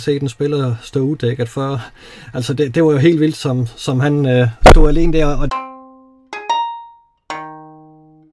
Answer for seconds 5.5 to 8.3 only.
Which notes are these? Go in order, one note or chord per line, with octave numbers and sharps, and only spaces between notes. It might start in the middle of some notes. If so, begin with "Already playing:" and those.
C4
G#4
A#5
D#3